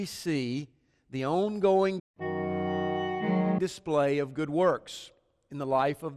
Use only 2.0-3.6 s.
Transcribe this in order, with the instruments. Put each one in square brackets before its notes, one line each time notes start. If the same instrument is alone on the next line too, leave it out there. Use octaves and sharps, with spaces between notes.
[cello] F#2 [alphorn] D#3 [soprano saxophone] F#4
[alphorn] D#3 [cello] F#3 G#3